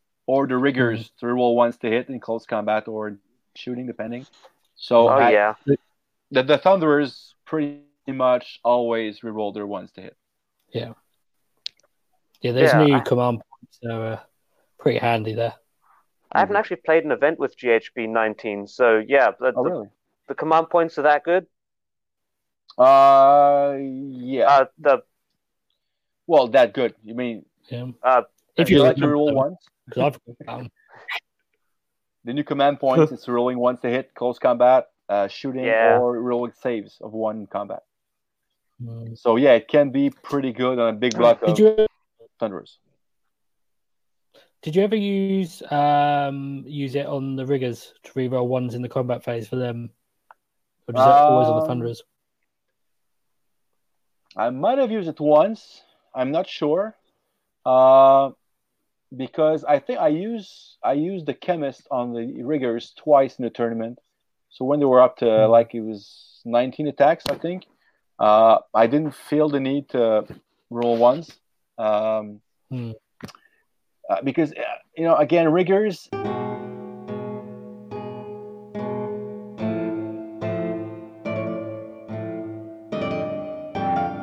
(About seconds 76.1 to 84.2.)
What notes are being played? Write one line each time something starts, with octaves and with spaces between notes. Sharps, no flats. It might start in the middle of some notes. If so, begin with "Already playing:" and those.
G4
B2 G#3 F#4
B2 G#3
B2 G#3 G#4
B2 G#3
A2 F3 A3
A2 F3 A3 C5
A2 F3 A3 D5
C#5
D5
A2 F3 A3
F2 D3 G3 D#5
D5
D#5
F2 D3 G3 G5
F5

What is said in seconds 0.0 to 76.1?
or the Riggers Mm. to roll ones to hit in close combat or shooting, depending. So oh I- yeah, the, the Thunderers pretty much always reroll their ones to hit. Yeah, Yeah, there's Yeah, new I- command points, so uh, pretty handy there. I haven't actually played an event with GHB 19, so yeah, the, Oh, really? the command points are that good. Uh, yeah. Uh, the well, that good. You mean Yeah. uh, If you you like to roll them, once? 'cause I've got them. The new command points is rolling once to hit close combat, uh, shooting, Yeah. or rolling saves of one combat. Mm. So yeah, it can be pretty good on a big block of Did you thunderers. Did you ever use um use it on the riggers to reroll ones in the combat phase for them? Or does it always on the Um, thunderers? I might have used it once. I'm not sure, uh, because I think I use I used the Khemist on the riggers twice in the tournament. So when they were up to Hmm. like it was 19 attacks, I think, uh, I didn't feel the need to roll once. Um, Hmm. Uh, because uh, you know, again, riggers